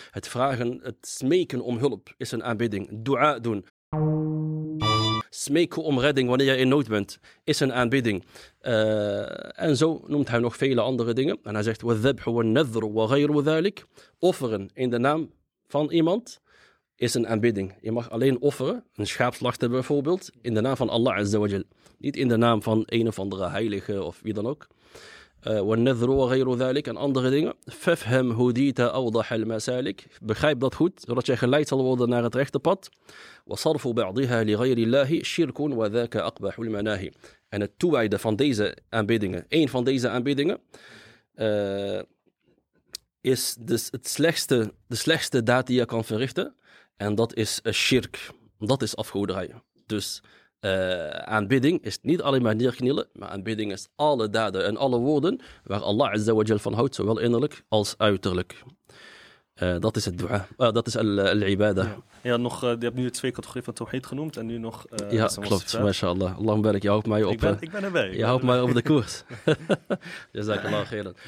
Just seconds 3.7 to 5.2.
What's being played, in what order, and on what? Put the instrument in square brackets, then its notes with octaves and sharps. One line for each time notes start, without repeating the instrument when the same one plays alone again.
[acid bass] D#3
[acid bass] A2 [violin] B5 D6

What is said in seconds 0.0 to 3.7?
هتفراغن تسميك أم هلب. إسن أم بيدن دعاء دون.